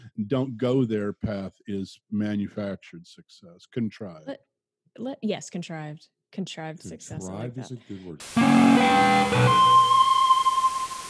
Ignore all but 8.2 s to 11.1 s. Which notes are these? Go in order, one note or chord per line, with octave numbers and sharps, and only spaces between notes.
A#3 C#4
B4 G5
B1 B4
C6